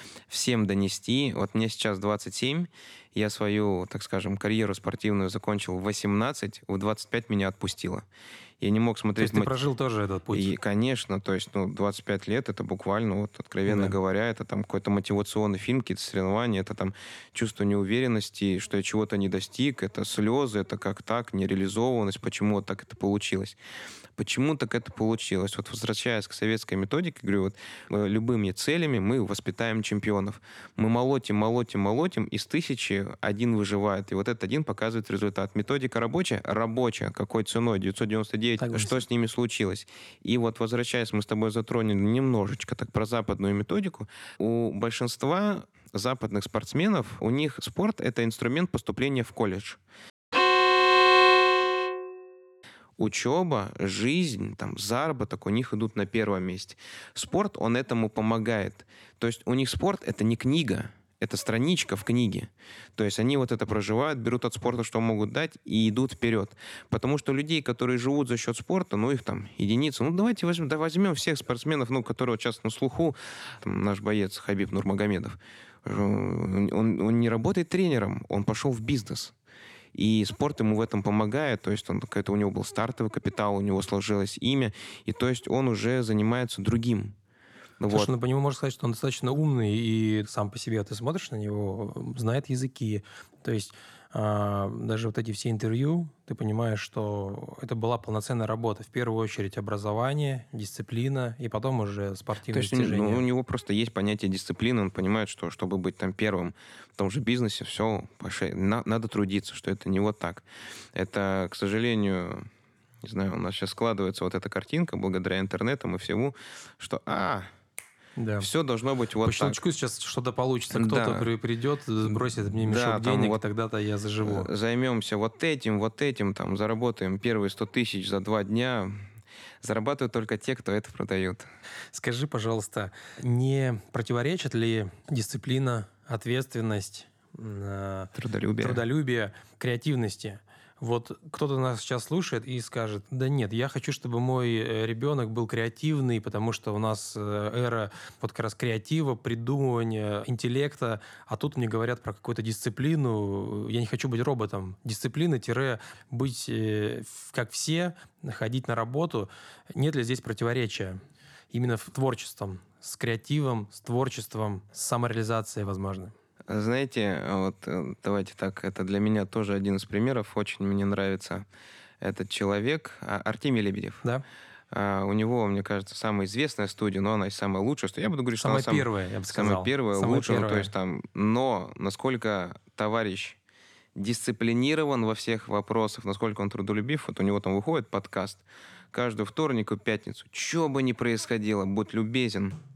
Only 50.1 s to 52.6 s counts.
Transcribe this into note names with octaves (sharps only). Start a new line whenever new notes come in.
F#4 C5